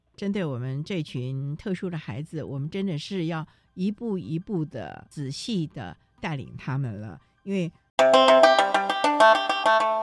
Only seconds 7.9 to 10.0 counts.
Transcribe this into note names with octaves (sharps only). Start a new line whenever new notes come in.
C3
C4
C3
G4
G3
G3
G4
D4
A3
G4
G4
A3
A3